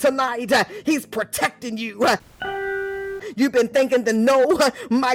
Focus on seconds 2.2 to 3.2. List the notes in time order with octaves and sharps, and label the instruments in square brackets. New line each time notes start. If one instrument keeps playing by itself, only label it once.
[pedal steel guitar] G4 F#5